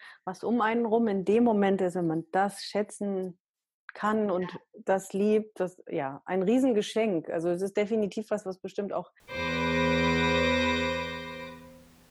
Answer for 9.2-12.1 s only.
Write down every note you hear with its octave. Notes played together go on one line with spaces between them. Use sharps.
E2 B4 C5 D6 A#6